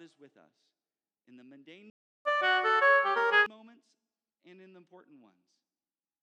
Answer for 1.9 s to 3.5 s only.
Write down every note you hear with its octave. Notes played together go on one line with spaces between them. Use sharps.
D5
F#4
A4
C#5
G4
A#4
G#4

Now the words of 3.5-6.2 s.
moments and in the important ones.